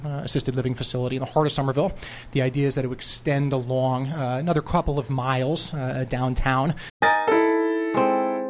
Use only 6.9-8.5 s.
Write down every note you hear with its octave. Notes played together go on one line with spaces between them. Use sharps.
D#4 A#4 D#5 G#5 A6
E4 A4
G#3 C4